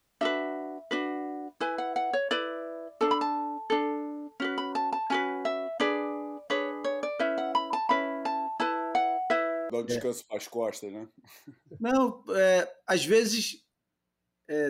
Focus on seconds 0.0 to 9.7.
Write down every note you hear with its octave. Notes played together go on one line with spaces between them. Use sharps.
D4 F#4 B4 E5
D4 F#4 B4
E4 B4 G#5
F#5
F#5
C#5
E4 B4 D5
D4 A4 A5
B5
A5
D4 A4
C#4 F#4 B4
B5
A5
A5
C#4 F#4 B4 G#5
E5
D4 G#4 B4 D5
D4 G#4 B4 C#5
C#5
D5
C#4 E4 B4 E5
F#5
B5
A5
C#4 E4 B4 B5
A5
E4 B4 A5
F#5
E4 B4 E5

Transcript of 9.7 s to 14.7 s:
dar um descanso é. para as costas, né? Não, é, às vezes, é,